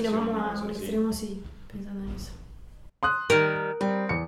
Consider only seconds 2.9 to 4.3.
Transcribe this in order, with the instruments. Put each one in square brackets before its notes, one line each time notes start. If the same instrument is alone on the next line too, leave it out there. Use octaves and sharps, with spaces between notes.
[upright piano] C6 D#6 F#6
[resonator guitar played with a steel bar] D#3 G3 [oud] A#4
[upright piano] G3 [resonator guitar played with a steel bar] C4
[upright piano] E2 C#7